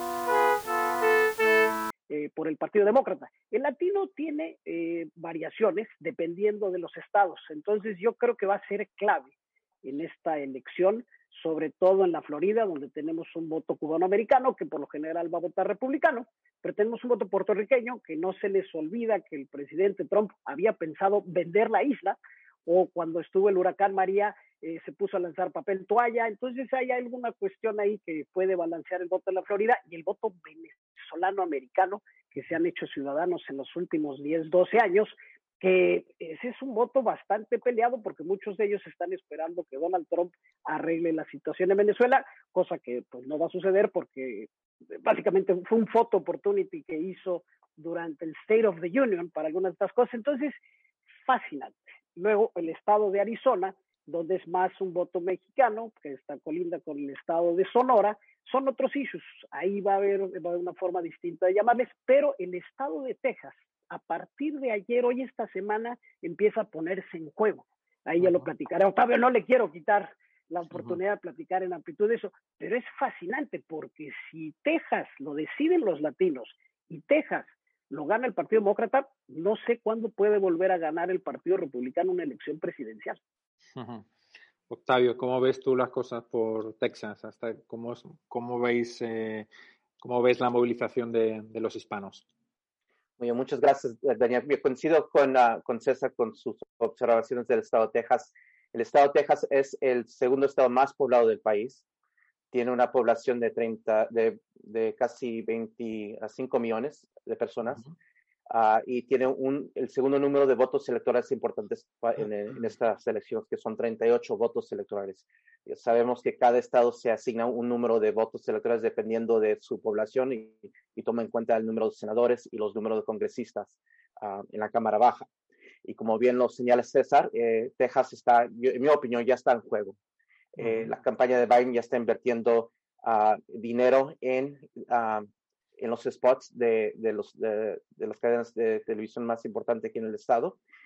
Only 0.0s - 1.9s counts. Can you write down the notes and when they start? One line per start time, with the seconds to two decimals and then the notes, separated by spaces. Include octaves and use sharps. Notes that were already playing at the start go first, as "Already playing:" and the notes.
Already playing: B3 F4
0.28 G#4 B4
0.65 B3 F4 A4
1.02 A4
1.39 A3 E4 A4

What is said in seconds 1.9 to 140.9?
eh, por el Partido Demócrata. El latino tiene eh, variaciones dependiendo de los estados, entonces yo creo que va a ser clave en esta elección, sobre todo en la Florida, donde tenemos un voto cubanoamericano que por lo general va a votar republicano, pero tenemos un voto puertorriqueño que no se les olvida que el presidente Trump había pensado vender la isla, o cuando estuvo el huracán María, eh, se puso a lanzar papel toalla, entonces hay alguna cuestión ahí que puede balancear el voto de la Florida y el voto venezolano-americano que se han hecho ciudadanos en los últimos 10, 12 años, que ese es un voto bastante peleado porque muchos de ellos están esperando que Donald Trump arregle la situación en Venezuela, cosa que pues no va a suceder porque básicamente fue un photo opportunity que hizo durante el State of the Union para algunas de estas cosas. Entonces, fascinante. Luego, el estado de Arizona, donde es más un voto mexicano, que está colinda con el estado de Sonora, son otros issues. Ahí va a, haber, una forma distinta de llamarles, pero el estado de Texas, a partir de ayer, hoy esta semana, empieza a ponerse en juego. Ahí ya lo platicaré. Octavio, no le quiero quitar la oportunidad de platicar en amplitud de eso, pero es fascinante porque si Texas lo deciden los latinos y Texas lo gana el Partido Demócrata, no sé cuándo puede volver a ganar el Partido Republicano una elección presidencial. Octavio, ¿cómo ves tú las cosas por Texas? Hasta cómo, cómo veis eh, cómo ves la movilización de, los hispanos? Muy muchas gracias, Daniel. Yo coincido con, uh, con César con sus observaciones del estado de Texas. El estado de Texas es el segundo estado más poblado del país. Tiene una población de 30, de, de casi 25 millones de personas. Ah, y tiene un, el segundo número de votos electorales importantes en, en, estas elecciones, que son 38 votos electorales. Sabemos que cada estado se asigna un número de votos electorales dependiendo de su población y, y toma en cuenta el número de senadores y los números de congresistas uh, en la Cámara Baja. Y como bien lo señala César, eh, Texas está, en mi opinión, ya está en juego. Eh, la campaña de Biden ya está invirtiendo uh, dinero en en los spots de, de los, de, las cadenas de televisión más importantes aquí en el estado.